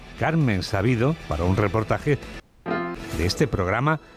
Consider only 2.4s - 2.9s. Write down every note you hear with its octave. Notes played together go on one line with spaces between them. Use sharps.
F3 C4 F4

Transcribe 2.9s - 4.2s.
de este programa